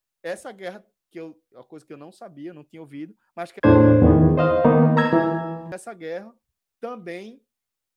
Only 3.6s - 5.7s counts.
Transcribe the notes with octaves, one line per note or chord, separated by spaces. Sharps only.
E2 A2 D4 C5 G#6
E2 D#3 B3
C5 D#5 F5
D#3 A#3 B3 D#4
A#5 E6 G#6
E3